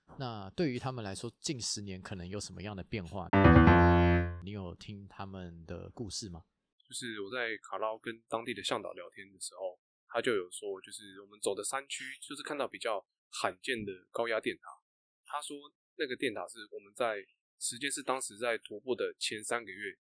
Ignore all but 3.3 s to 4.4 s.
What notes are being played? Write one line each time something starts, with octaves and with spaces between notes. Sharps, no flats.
G2
E2
E2
F2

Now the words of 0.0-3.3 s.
那对于他们来说，近十年可能有什么样的变化？